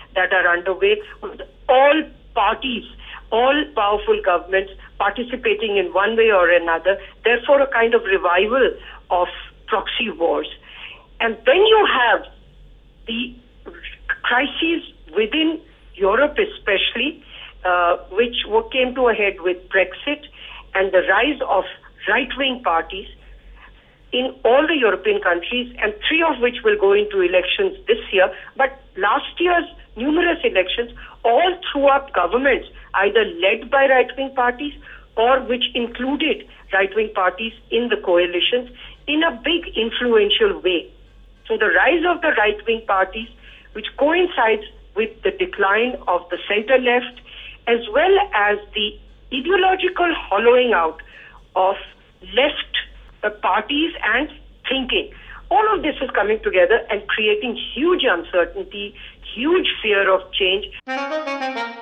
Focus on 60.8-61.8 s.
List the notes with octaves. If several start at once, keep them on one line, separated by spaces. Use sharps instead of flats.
C4
C#4
D#4
C#4
C4
A#3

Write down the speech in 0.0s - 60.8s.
that are underway with all parties, all powerful governments participating in one way or another, therefore, a kind of revival of proxy wars. And then you have the crises within Europe, especially, uh, which came to a head with Brexit and the rise of right wing parties in all the European countries, and three of which will go into elections this year. But last year's numerous elections all threw up governments, either led by right wing parties or which included right wing parties in the coalitions in a big influential way. So the rise of the right wing parties, which coincides with the decline of the center left, as well as the ideological hollowing out of left uh, parties and thinking. All of this is coming together and creating huge uncertainty, huge fear of change,